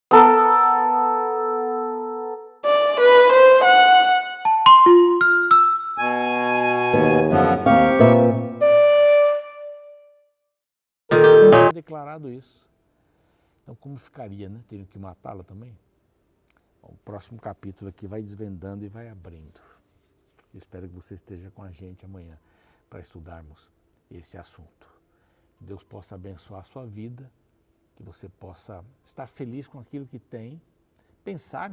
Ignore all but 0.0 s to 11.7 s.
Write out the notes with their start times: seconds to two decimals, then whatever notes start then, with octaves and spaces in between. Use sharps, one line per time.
0.11 B3 A4 A#4
2.65 D5
3.01 B4
3.32 C5
3.64 F#5
4.45 A5
4.66 C6
4.86 F4
5.21 F6
5.51 E6
5.98 B2 G#5
6.94 D#2 B3
7.31 F#2 D3 F3 B3
7.66 D#2 C4 G4 F5 C#6
7.99 A#2 B4 E5
8.61 D5
11.11 A#2 D#3 A4 A#4
11.24 G4
11.41 G3
11.52 A#2 D#4 C#5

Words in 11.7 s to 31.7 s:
declarado isso. Então, como ficaria, né? Teriam que matá-la também? Bom, o próximo capítulo aqui vai desvendando e vai abrindo. Eu espero que você esteja com a gente amanhã para estudarmos esse assunto. Que Deus possa abençoar a sua vida que você possa estar feliz com aquilo que tem, pensar